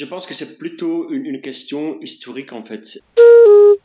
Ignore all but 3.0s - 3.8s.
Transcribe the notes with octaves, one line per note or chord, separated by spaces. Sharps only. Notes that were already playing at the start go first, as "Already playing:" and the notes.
A#4
G#4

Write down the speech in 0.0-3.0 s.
Je pense que c'est plutôt une, une, question historique en fait.